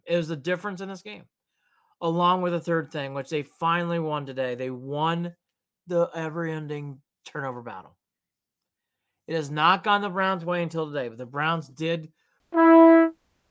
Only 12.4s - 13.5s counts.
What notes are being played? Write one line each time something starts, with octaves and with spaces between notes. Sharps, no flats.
E4